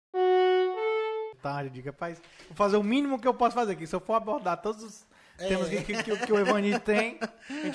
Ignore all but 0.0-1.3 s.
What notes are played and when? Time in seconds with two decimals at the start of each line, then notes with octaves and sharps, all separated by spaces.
0.15 F#4
0.76 A4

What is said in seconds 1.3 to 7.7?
tarde, digo, rapaz, vou fazer o mínimo que eu posso fazer aqui. Se eu for abordar todos os É. temas que, que- que- que o Evani tem, a gente